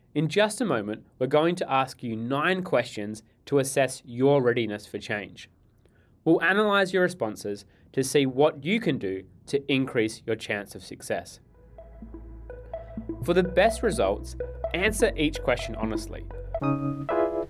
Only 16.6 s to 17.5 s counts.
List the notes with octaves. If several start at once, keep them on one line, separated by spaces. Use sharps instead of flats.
C#3 C#4 D#4 D#6
E4 F4 G#4 B4 D5 E5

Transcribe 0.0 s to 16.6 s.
in just a moment, we're going to ask you nine questions to assess your readiness for change. We'll analyse your responses to see what you can do to increase your chance of success. For the best results, answer each question honestly.